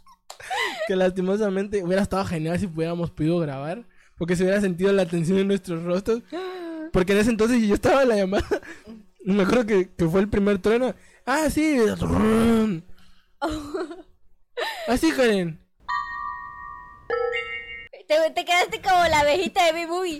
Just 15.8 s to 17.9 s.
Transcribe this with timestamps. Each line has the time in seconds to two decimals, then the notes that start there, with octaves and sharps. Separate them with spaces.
15.89 B5 C#6 D6 A#6
17.10 A#4 B4 E6
17.32 A#6 C7 C#7 F7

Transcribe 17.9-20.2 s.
Te, te quedaste como la abejita de B-Movie.